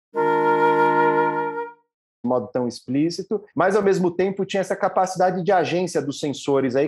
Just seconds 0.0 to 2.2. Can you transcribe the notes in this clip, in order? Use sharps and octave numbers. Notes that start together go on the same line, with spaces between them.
D#3 G#3 D4 F4 A#4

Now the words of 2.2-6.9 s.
modo tão explícito, mas ao mesmo tempo tinha essa capacidade de agência dos sensores aí,